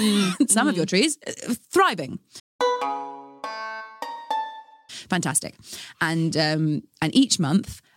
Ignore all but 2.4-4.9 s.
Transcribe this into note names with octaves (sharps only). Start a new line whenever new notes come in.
B4
C#3
A3
A#5
A5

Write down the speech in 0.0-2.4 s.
Some of your trees uh, thriving.